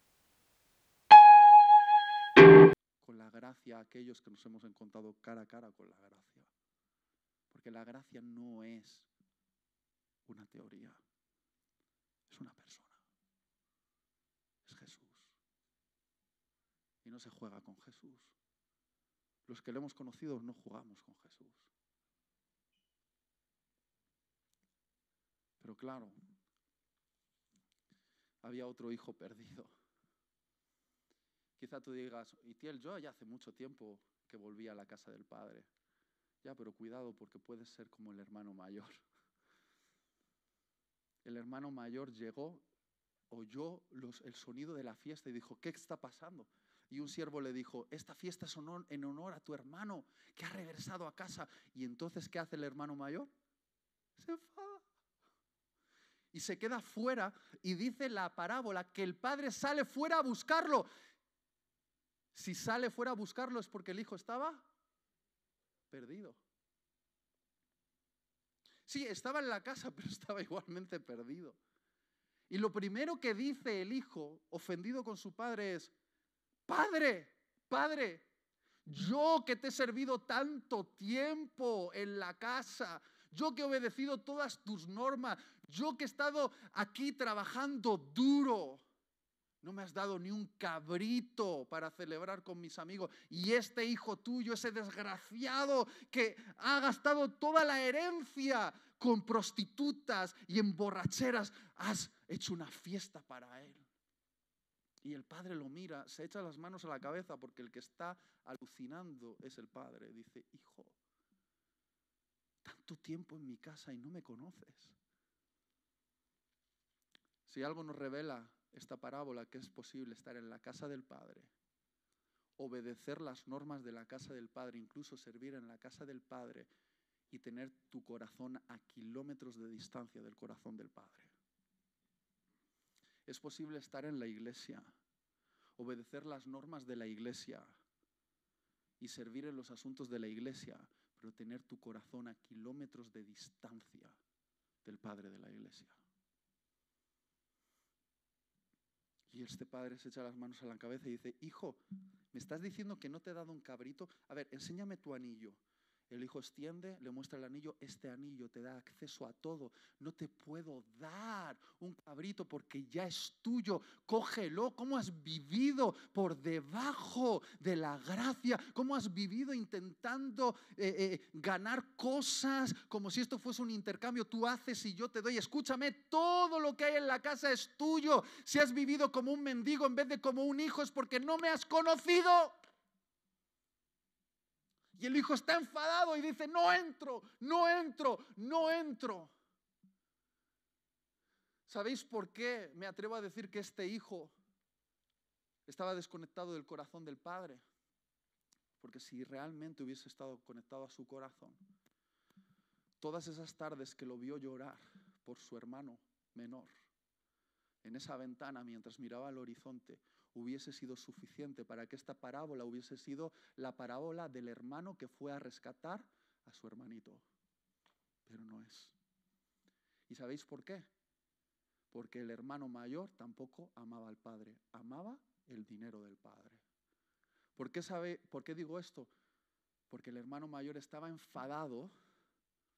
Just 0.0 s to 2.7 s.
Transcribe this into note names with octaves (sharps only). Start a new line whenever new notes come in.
G#5
E2 D3 F#4 G4